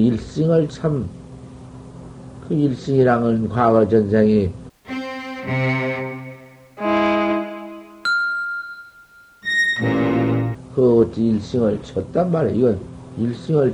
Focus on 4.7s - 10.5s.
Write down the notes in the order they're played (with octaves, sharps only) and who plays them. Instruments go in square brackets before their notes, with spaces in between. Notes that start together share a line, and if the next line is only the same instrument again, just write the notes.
[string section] C4
C3
[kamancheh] G#3 E4
[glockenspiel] F6
[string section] A#6
[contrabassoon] A1 [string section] A#2